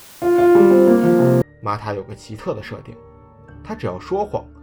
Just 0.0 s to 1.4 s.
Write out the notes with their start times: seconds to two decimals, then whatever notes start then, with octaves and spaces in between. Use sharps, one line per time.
0.22 F4
0.38 F4
0.55 G3
0.71 C4
0.87 A#3
1.03 F3
1.19 C3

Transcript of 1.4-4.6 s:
玛塔有个奇特的设定，他只要说谎